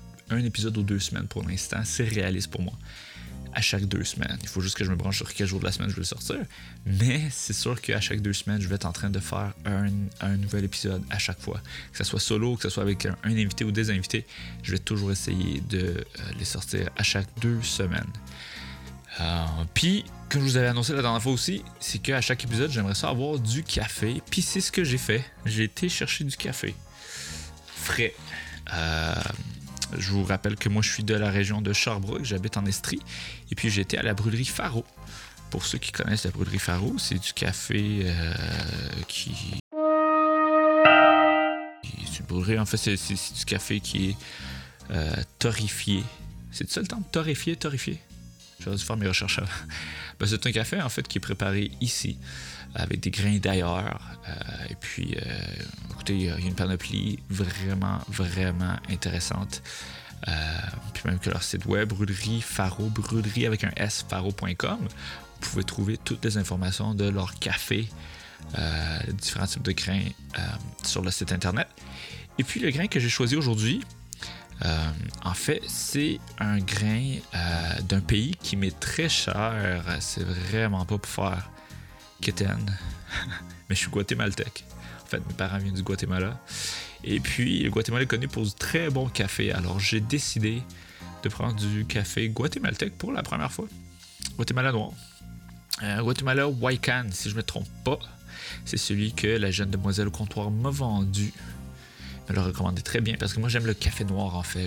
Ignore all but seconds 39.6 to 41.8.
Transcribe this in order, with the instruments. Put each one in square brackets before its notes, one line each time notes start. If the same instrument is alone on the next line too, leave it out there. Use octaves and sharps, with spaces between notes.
[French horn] D#4 [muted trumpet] D#5
[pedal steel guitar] E5 F5 G5